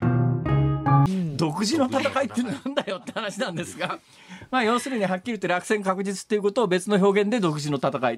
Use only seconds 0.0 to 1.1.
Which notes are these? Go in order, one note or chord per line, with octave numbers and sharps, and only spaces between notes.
D#2 B2 F3
C#2 D#4 G#4
C#3 G#5 D6